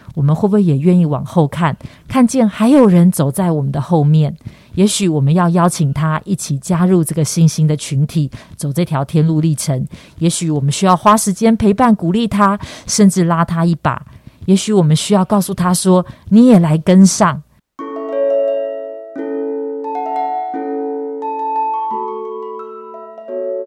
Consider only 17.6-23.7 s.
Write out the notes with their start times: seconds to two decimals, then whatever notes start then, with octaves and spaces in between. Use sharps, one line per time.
17.79 C#4 E4 A4 C#6
17.96 E5
18.09 E5
18.13 C#5
18.30 E5
18.48 E5
19.16 C#4 E4 A4
19.84 A5
19.95 F#5
20.06 E5
20.16 F#5
20.54 C#4 E4 A4
21.22 A5
21.39 A5
21.56 A5
21.74 C#6
21.91 A3 F#4 A4 B5
22.08 C#6
22.25 C#6
22.43 B5
22.59 E6
22.94 E5
23.18 E5
23.28 B3 F#4 A4 C#5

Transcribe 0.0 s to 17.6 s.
我们会不会也愿意往后看，看见还有人走在我们的后面？也许我们要邀请他一起加入这个信心的群体，走这条天路历程。也许我们需要花时间陪伴、鼓励他，甚至拉他一把。也许我们需要告诉他说：“你也来跟上，